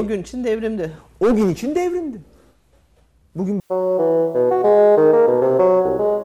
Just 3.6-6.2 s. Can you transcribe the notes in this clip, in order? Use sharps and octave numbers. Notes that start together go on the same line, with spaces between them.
F#3
E3
B2
F#4
G#3
D#3
A#3
B2
C3
F#3
C2
G#3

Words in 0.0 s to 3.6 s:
o gün için devrimdi. o gün için devrimdi. Bugün